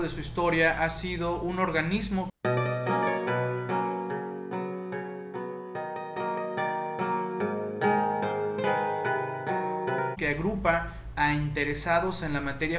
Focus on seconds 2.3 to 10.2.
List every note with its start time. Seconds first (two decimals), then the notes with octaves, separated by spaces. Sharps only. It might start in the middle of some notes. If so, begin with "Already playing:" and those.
2.45 B2 D#5
2.57 D5
2.65 D#5
2.86 F#3 A#3 C#4 D#5
3.02 C#5 D5
3.27 B2 B4
3.69 F#3 A#3 C#4
4.10 C#3
4.51 F#3 B3
4.92 C#3 C#5
5.34 F#3 B3
5.75 D#3 D#5
5.96 D#5
6.16 F#3 A#3 D#5
6.37 D#5
6.57 D#3 D5
6.99 F#3 A#3
7.40 G#2
7.81 D#3 G#3
8.22 G#2 C5
8.58 C5
8.64 D#3 G#3 B4
9.05 C3 B4
9.47 D#3 F#3
9.87 C3 B4
9.98 A#4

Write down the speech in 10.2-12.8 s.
que agrupa a interesados en la materia